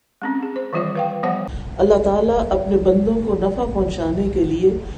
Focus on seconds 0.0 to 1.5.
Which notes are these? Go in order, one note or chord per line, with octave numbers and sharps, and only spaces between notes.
G#3 C4 C#4
G#4
C5
D#3 E3 G3 F4 C#5 D5
B4 F5 G5
F3 G3 B3 C5 C#5 F#5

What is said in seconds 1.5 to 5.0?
اللہ تعالیٰ اپنے بندوں کو نفع پہنچانے کے لیے